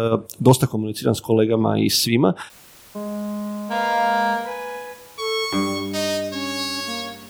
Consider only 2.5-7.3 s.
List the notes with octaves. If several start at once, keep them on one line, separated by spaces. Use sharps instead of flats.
G#3
A#3 B4 F5
B4 G#5
A4 C#6
G2 G3
D#4 D#5
C#4 C#5
A#3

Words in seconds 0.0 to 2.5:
dosta komuniciram s kolegama i svima,